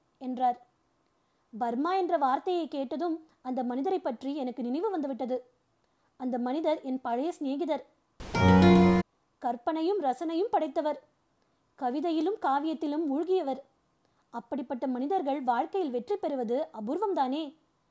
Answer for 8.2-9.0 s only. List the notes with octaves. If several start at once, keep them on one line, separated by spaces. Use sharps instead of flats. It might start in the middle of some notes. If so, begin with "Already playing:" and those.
F#2 A#4
B4
F4
F4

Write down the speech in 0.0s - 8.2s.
என்றார். பர்மா என்ற வார்த்தையை கேட்டதும் அந்த மனிதரை பற்றி எனக்கு நினைவு வந்துவிட்டது. அந்த மனிதர் என் பழைய சிநேகிதர்.